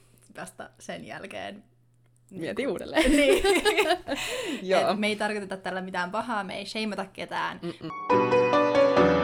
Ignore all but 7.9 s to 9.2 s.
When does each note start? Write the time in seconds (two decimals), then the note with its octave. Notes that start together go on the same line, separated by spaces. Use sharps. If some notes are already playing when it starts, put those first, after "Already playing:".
Already playing: C#6
8.09 B2 G3 D4 B4 B5
8.31 B4 B5
8.53 D4 D5
8.75 C#4 C#5
8.96 E2 C#3 F#3 B3 D4 D5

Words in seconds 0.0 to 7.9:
vasta sen jälkeen Mieti uudelleen. niin. Joo. me ei tarkoiteta tällä mitään pahaa, me ei sheimata ketään, Mm-mm.